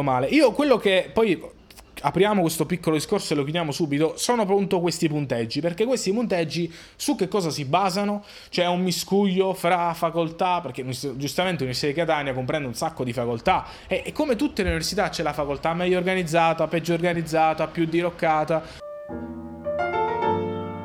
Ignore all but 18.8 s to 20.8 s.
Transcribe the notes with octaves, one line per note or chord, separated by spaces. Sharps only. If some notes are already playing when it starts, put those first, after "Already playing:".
Already playing: D5
E2 E3 A#3
D5
F4 F5
A4 A5
A#4 A#5
G2 F3 A#3 A4 A5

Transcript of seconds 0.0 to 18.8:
male. Io quello che poi apriamo questo piccolo discorso e lo chiudiamo subito. Sono appunto questi punteggi, perché questi punteggi su che cosa si basano? C'è un miscuglio fra facoltà, perché giustamente l'Università di Catania comprende un sacco di facoltà e, e come tutte le università c'è la facoltà meglio organizzata, peggio organizzata, più diroccata,